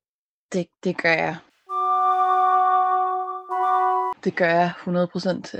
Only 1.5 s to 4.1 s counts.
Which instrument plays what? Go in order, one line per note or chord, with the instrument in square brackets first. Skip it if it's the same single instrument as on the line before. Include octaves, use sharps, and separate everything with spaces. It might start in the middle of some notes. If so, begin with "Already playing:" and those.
[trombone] F#4 [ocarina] D6
[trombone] F#4 [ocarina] B5
[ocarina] D6
B5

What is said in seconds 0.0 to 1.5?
Det, det gør jeg.